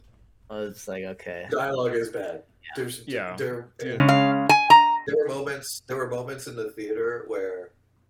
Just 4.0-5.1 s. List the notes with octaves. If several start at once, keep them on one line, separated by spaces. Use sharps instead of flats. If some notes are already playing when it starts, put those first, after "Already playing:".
Already playing: C#3 G#3 C#4
F5
G#5
A#5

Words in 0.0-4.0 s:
I was like, okay. Dialogue is bad. There's Yeah. There, Dude.